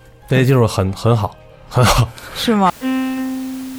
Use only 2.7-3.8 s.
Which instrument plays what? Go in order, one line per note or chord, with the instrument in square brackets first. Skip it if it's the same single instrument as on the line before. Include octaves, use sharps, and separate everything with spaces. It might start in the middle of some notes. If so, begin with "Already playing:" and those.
[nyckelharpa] C4